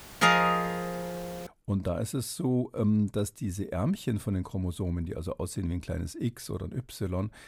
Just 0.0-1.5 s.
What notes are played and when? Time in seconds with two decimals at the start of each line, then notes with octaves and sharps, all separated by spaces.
0.21 F3 G#4 A#4 D#5 F5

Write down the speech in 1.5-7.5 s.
Und da ist es so, ähm, dass diese Ärmchen von den Chromosomen, die also aussehen wie ein kleines X oder ein Y,